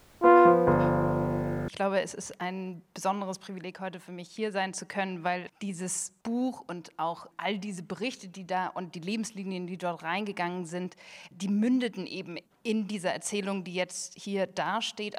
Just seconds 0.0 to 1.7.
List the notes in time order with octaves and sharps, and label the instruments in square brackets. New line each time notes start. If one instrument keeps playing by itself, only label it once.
[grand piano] B3 [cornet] F4
[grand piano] F3
G1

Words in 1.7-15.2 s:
Ich glaube, es ist ein besonderes Privileg, heute für mich hier sein zu können, weil dieses Buch und auch all diese Berichte, die da und die Lebenslinien, die dort reingegangen sind, die mündeten eben in dieser Erzählung, die jetzt hier dasteht.